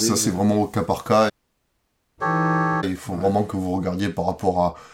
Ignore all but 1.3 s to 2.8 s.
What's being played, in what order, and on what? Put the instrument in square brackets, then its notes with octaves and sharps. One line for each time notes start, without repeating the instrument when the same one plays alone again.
[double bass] E3 D#4 [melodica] G4 A4 C#5